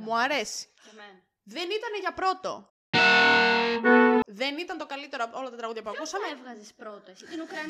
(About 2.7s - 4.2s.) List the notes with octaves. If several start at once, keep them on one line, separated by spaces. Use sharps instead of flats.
A#3 E5 F#5
B3 F#4 A4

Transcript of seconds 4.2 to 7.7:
Δεν ήταν το καλύτερο από όλα τα τραγούδια που Ποιο ακούσαμε. θα έβγαζες πρώτο, εσύ, την Ουκρανία.